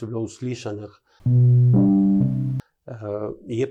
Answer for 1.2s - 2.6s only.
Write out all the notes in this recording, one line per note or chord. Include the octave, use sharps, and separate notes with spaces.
B2
G3 D4
C3